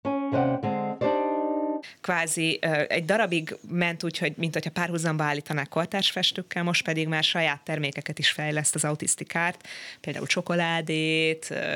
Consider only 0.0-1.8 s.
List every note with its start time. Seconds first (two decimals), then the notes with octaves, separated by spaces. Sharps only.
0.05 C#4 G#5
0.32 D#2 C3 C#4 C5 D5 F#5
0.63 D3 G#3 C4
1.01 D4 D#4 G4 C5 D5